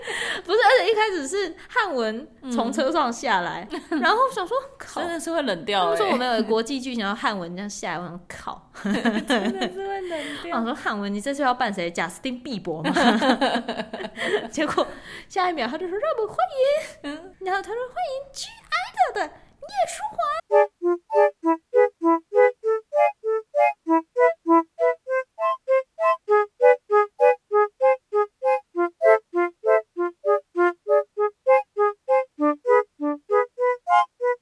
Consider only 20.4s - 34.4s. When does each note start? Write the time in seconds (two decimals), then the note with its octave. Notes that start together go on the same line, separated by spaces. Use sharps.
20.51 G#4 D5 A5
20.81 F4
21.11 G#4 D5 A5
21.42 E4
21.72 G#4 B4
22.02 E4
22.33 G#4 B4
22.64 A4
22.94 D5 F5 G#5
23.25 A4
23.54 D5 F5 G#5
23.85 E4
24.15 B4 E5
24.46 E4
24.77 B4 E5
25.08 C5
25.38 E5 A5 C6
25.67 C5
25.99 E5 A5 C6
26.29 G#4
26.60 B4 D5 G#5
26.89 G#4
27.20 B4 D5 G#5
27.51 G#4
27.81 C5 G#5
28.11 G#4
28.42 C5 G#5
28.73 F4
29.02 A4 C5 E5
29.33 F4
29.64 A4 C5 E5
29.94 F4
30.24 G#4 D5
30.55 F4
30.85 G#4 D5
31.15 G#4
31.45 C5 G#5
31.76 G#4
32.07 C5 G#5
32.37 D4
32.67 G#4 B4
32.98 D4
33.28 G#4 B4
33.58 B4
33.89 F5 G#5 C6
34.20 B4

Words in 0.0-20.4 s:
不是，而且一开始是汉文从车上下来，嗯、 然后想说，靠，真的是会冷掉。他说我们有国际剧，然后汉文这样下来，我想靠， 真的是会冷掉。我说汉文，你这次要扮谁？贾斯汀比伯吗？结果下一秒他就说让我们欢迎，然后他说欢迎 G I 的的叶舒华，